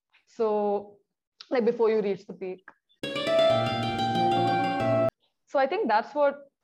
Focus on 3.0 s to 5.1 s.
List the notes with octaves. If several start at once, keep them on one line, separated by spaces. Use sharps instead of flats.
C#5
D5
E5
F5
A#2 G5
F5
A#2
G5
A#2 G5
F3 G5
F5
C#4
G5
C#4
F5
A#2 E5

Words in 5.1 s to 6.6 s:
So i think that's what